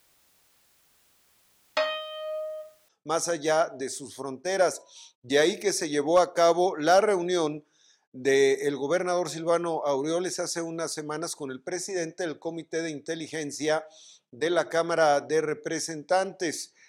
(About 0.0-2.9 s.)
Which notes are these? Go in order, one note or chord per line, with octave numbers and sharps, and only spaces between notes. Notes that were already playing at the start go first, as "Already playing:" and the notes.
D#5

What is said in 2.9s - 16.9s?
más allá de sus fronteras. De ahí que se llevó a cabo la reunión del gobernador Silvano Aureoles hace unas semanas con el presidente del Comité de Inteligencia de la Cámara de Representantes,